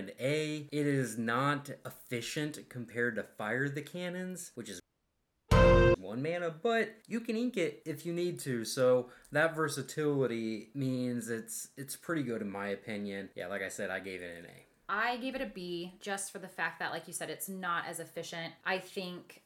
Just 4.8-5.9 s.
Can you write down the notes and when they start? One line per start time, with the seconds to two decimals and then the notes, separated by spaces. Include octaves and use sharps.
5.51 F1 A#2 A#4 C5